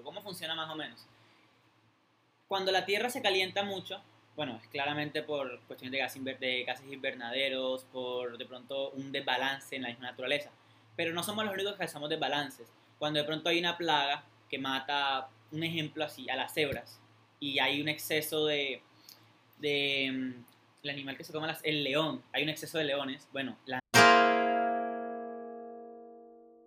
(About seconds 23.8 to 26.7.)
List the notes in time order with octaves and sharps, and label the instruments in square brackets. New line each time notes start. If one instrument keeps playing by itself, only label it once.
[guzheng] A#3 E4 G#4 A#4 C5 F5